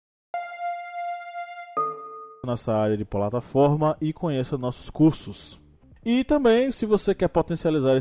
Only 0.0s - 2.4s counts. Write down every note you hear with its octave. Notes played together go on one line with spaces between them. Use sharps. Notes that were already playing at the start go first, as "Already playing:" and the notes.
F5
A4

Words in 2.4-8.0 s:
a nossa área de plataforma e conheça nossos cursos. E também, se você quer potencializar